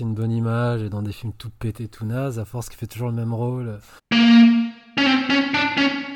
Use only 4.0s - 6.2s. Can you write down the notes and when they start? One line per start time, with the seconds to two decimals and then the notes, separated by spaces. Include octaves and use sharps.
4.12 A#3
4.98 C#4
5.06 C4
5.30 C#4
5.54 D4
5.77 C#4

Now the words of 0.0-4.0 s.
une bonne image et dans des films tout pétés, tout naze, à force qu'il fait toujours le même rôle.